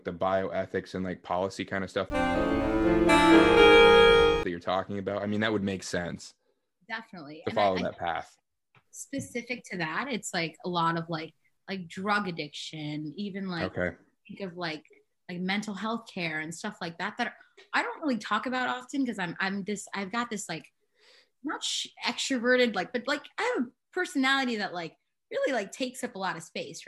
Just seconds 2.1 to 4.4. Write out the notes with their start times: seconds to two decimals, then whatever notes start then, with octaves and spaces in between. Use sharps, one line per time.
2.11 F3 C4 D4
2.35 A2 C#4 D#4
2.59 A2
2.84 F3
3.08 F3 D4 E4
3.32 G#2 G#4 A#4
3.56 G#2 G#4 A#4
3.81 F3
4.05 D#3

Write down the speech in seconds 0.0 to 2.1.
the bioethics and like policy kind of stuff